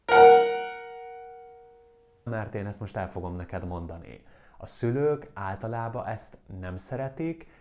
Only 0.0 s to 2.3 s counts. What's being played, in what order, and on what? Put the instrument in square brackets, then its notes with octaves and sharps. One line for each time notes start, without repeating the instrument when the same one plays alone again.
[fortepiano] A#4 F#5